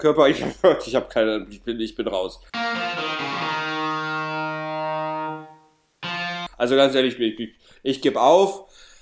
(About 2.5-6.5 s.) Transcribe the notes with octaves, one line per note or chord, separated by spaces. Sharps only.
A#3
F3
D#3
C#3
F3
D#3
F3